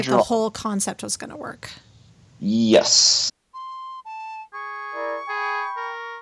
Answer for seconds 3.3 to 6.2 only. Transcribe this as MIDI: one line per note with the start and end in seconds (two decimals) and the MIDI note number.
3.54 4.00 84
4.05 4.42 81
4.53 5.20 68
4.53 6.19 85
4.93 5.17 64
4.93 5.17 70
4.93 5.17 74
5.29 5.66 68
5.29 5.90 79
5.29 5.90 83
5.77 6.19 70